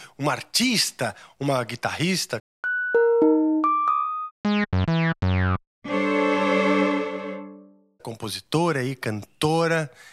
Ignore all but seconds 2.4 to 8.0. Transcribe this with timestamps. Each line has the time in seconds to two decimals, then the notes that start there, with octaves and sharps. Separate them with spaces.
2.64 F#6
2.95 A#4
3.22 D#4
3.64 D6
3.88 D#6
4.45 G#3
4.73 F#2
4.88 E3
5.22 F#2
5.87 G3 D4 A4 C5 C#5